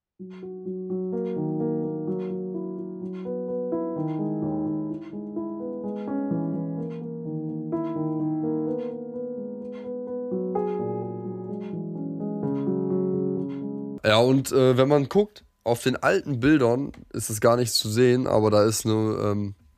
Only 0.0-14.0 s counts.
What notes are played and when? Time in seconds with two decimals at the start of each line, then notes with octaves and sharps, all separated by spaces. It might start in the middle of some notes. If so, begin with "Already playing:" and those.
0.19 F#3
0.42 F#4
0.65 F#3
0.90 F#3
1.12 A#3
1.36 D#3
1.60 A#3
1.84 A#3
2.07 F#3
2.30 F#3
2.54 E4
2.78 E4
3.01 F#3
3.25 B3
3.48 B3
3.72 E4
3.96 D#3
4.18 G#3
4.42 D#2
4.66 D#2
4.90 E4
5.13 G#3
5.36 E4
5.60 B3
5.84 G#3
6.08 C#4
6.31 E3
6.54 E3
6.78 A#3
7.01 A#3
7.25 D#3
7.49 A#3
7.72 E4
7.96 D#3
8.20 D#3
8.43 A#3
8.66 B3
8.90 B3
9.14 B3
9.37 G#3
9.61 B3
9.84 B3
10.07 B3
10.31 F#3
10.55 G#4
10.79 A#2
11.02 G#4
11.25 F#3
11.49 G#3
11.73 E3
11.95 C#4
12.20 G#3
12.43 C#3
12.66 F#3
12.90 F#3
13.13 C#3
13.37 C#3
13.61 G#3